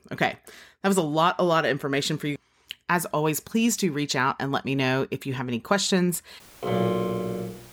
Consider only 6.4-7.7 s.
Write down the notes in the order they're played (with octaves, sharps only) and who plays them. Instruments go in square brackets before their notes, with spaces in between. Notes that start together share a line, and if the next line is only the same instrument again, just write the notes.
[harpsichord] B1 A#2